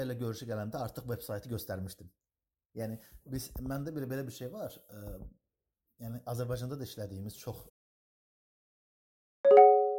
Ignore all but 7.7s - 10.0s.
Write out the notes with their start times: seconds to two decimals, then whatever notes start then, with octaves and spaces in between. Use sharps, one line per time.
9.45 C#5
9.51 G#4
9.57 F#5